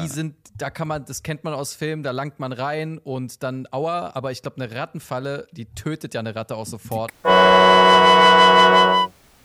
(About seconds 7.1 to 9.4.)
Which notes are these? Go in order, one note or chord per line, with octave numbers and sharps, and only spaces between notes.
F#2 E3 F#3 F#4 F#5 B5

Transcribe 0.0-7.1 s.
Die sind, da kann man, das kennt man aus Filmen, da langt man rein und dann aua, aber ich glaube, eine Rattenfalle, die tötet ja eine Ratte auch die sofort.